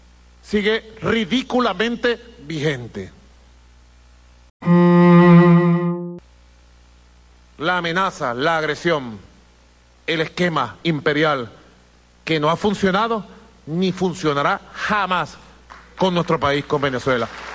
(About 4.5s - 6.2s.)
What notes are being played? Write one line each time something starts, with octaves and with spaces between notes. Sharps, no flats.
F3